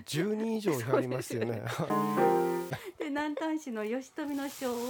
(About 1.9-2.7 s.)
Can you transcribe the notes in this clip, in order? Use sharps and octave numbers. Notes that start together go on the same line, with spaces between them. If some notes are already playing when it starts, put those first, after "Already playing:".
Already playing: D3 G#3 D#4
F3 C4 G4 A#4